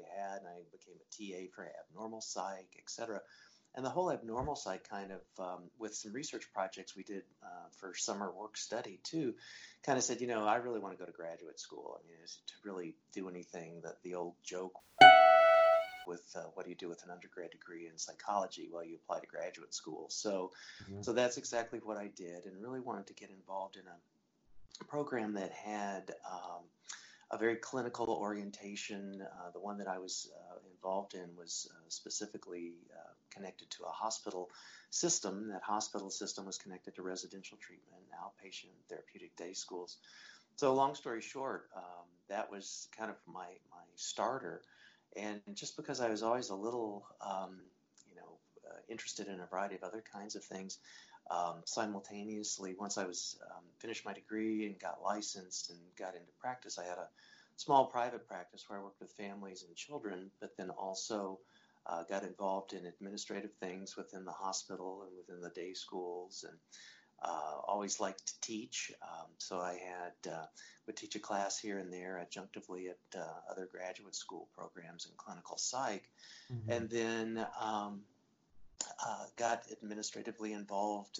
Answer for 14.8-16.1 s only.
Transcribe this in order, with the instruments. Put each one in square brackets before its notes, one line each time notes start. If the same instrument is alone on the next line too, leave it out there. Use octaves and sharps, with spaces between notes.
[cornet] E5 [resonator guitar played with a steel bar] F#5